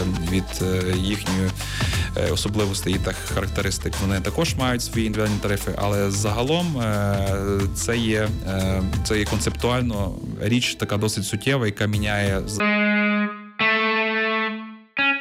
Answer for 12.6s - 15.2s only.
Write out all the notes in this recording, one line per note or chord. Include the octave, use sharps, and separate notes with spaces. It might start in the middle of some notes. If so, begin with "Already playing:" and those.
Already playing: G#3
A3
C#4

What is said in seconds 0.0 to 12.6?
від їхньої особливостей та характеристик. Вони також мають свої індивідуальні тарифи, але загалом це є це є концептуально річ така досить суттєва, яка міняє